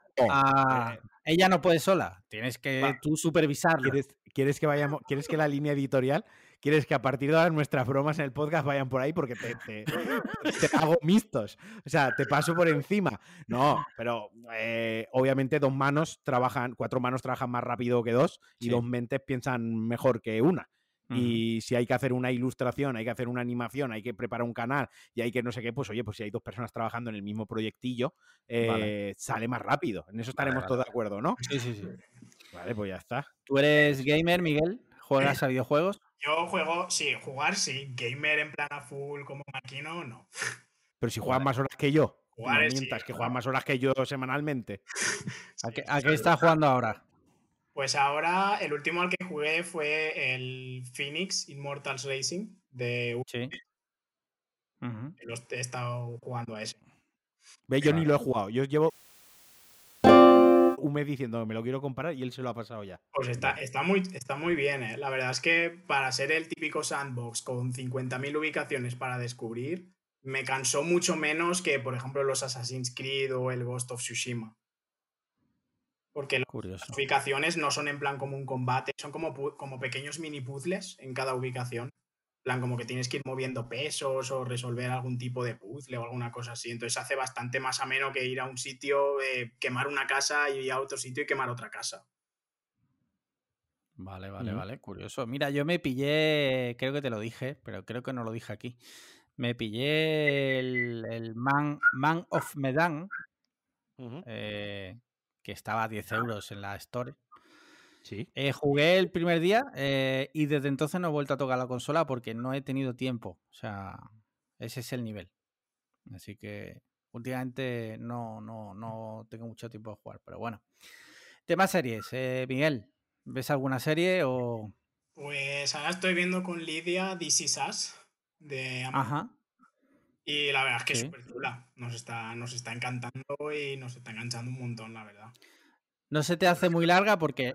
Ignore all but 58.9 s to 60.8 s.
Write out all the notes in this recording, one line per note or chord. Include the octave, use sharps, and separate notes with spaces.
C4 F4 D5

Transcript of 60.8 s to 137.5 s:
un mes diciendo me lo quiero comprar y él se lo ha pasado ya. Pues está, está, muy, está muy bien, ¿eh? La verdad es que para ser el típico sandbox con 50.000 ubicaciones para descubrir, me cansó mucho menos que, por ejemplo, los Assassin's Creed o el Ghost of Tsushima. Porque las ubicaciones no son en plan como un combate, son como, como pequeños mini puzzles en cada ubicación. En plan, como que tienes que ir moviendo pesos o resolver algún tipo de puzzle o alguna cosa así. Entonces hace bastante más ameno que ir a un sitio, eh, quemar una casa y ir a otro sitio y quemar otra casa. Vale, vale, vale. Curioso. Mira, yo me pillé, creo que te lo dije, pero creo que no lo dije aquí. Me pillé el, el Man, Man of Medan, eh, que estaba a 10 euros en la Store. Sí. Eh, jugué el primer día eh, y desde entonces no he vuelto a tocar la consola porque no he tenido tiempo. O sea, ese es el nivel. Así que últimamente no, no, no tengo mucho tiempo de jugar. Pero bueno. Tema series. Eh, Miguel, ¿ves alguna serie o...? Pues ahora estoy viendo con Lidia This Is Us de Amazon. Ajá. Y la verdad es que Sí. es súper chula. Nos está, nos está encantando y nos está enganchando un montón, la verdad. No se te hace muy larga porque